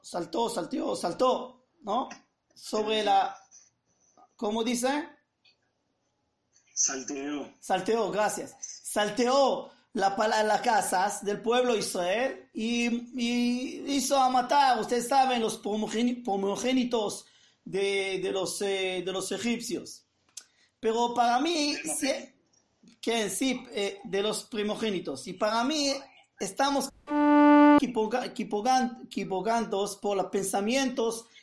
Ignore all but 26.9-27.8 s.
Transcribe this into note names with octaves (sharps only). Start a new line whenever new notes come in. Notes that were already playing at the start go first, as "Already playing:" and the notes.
D4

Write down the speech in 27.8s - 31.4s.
equivocando por los pensamientos